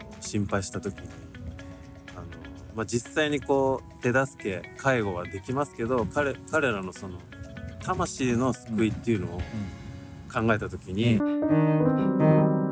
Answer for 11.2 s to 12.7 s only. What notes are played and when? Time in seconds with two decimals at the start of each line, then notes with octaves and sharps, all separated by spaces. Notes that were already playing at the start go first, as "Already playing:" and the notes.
Already playing: D4
11.42 D#4
11.49 D#3 D4
11.80 B3
11.85 C4
11.99 G3
12.02 F#3
12.20 D#3 G3
12.29 F#3
12.38 G3